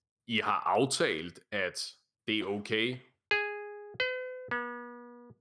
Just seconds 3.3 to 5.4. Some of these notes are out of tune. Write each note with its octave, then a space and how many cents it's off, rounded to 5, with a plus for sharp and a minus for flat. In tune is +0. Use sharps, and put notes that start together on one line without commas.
G#4 -5
B4 +45
B3 -40